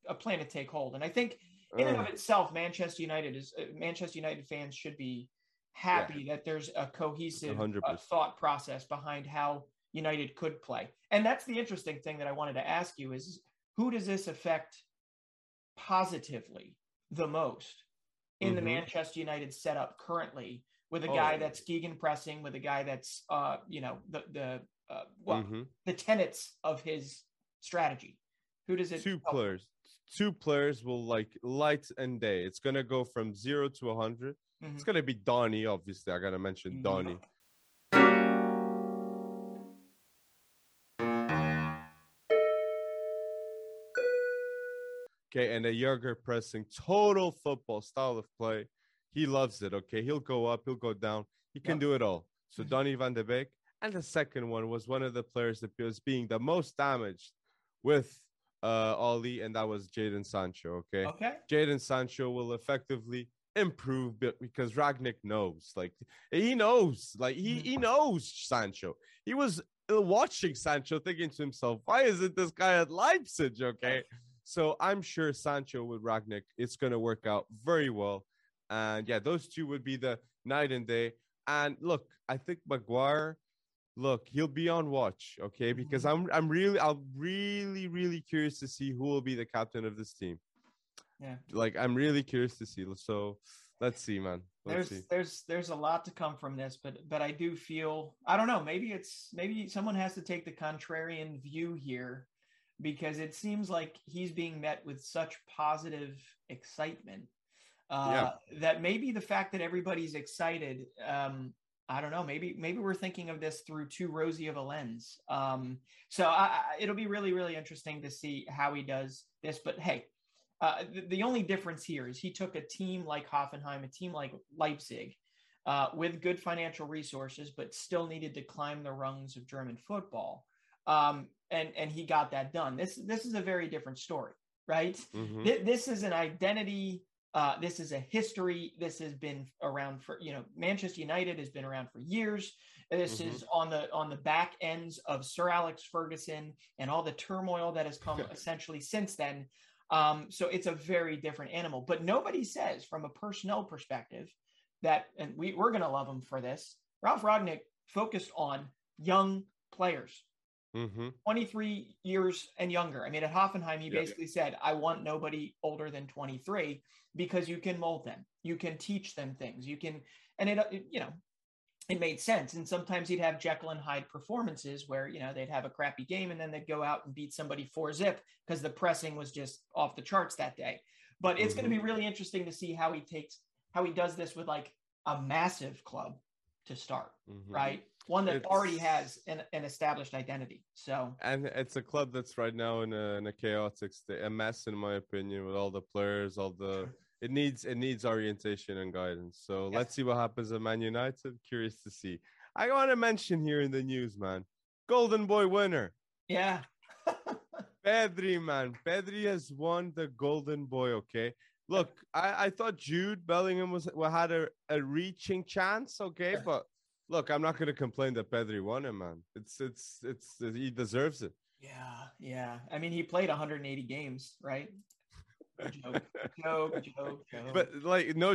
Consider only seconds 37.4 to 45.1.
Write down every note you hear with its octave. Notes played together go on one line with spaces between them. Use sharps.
G3 A#3 C#4 F#4
A#2
D#2
A4 D#5
B4 F#6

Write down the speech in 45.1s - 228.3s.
okay and a younger pressing total football style of play he loves it okay he'll go up he'll go down he can Yep. do it all so Mhm. donny van de beek and the second one was one of the players that was being the most damaged with uh ole and that was jadon sancho okay Okay. Jadon Sancho will effectively improve because Rangnick knows, like he knows, like he, Mhm. he knows Sancho. He was watching Sancho, thinking to himself, "Why isn't this guy at Leipzig?" Okay, so I'm sure Sancho with Rangnick, it's gonna work out very well, and yeah, those two would be the night and day. And look, I think Maguire, look, he'll be on watch, okay, because mm-hmm. I'm I'm really I'm really really curious to see who will be the captain of this team Yeah. like I'm really curious to see. So let's see, man. Let's there's see. there's there's a lot to come from this but but i do feel i don't know maybe it's maybe someone has to take the contrarian view here because it seems like he's being met with such positive excitement uh that maybe the fact that everybody's excited um I don't know. Maybe maybe we're thinking of this through too rosy of a lens. Um, so I, I, it'll be really really interesting to see how he does this. But hey, uh, the, the only difference here is he took a team like Hoffenheim, a team like Leipzig, uh, with good financial resources, but still needed to climb the rungs of German football, um, and and he got that done. This this is a very different story, right? Mhm. Th- this is an identity. Uh, this is a history. This has been around for you know Manchester United has been around for years. This Mhm. is on the on the back ends of Sir Alex Ferguson and all the turmoil that has come essentially since then. Um, so it's a very different animal. But nobody says from a personnel perspective that, and we, we're going to love him for this. Ralf Rangnick focused on young players. Mhm. 23 years and younger. I mean, at Hoffenheim, he Yeah. basically said, I want nobody older than 23 because you can mold them. You can teach them things. You can, and it, it, you know, it made sense. And sometimes he'd have Jekyll and Hyde performances where, you know, they'd have a crappy game and then they'd go out and beat somebody four zip because the pressing was just off the charts that day. But it's going to be really interesting to see how he takes, how he does this with like a massive club to start, Mhm. right? One that It's- already has an, an established identity. So, And it's a club that's right now in a, in a chaotic state, a mess, in my opinion, with all the players, all the. It needs it needs orientation and guidance. So Yes. let's see what happens at Man United. Curious to see. I want to mention here in the news, man, Golden Boy winner. yeah. Pedri, man. Pedri has won the Golden Boy. Okay. Look, I, I thought Jude Bellingham was well, had a, a reaching chance. Okay, but look, I'm not going to complain that Pedri won it, man. It's it's it's he deserves it. Yeah, yeah. I mean, he played 180 games, right? Joke, joke, joke, joke. But like, no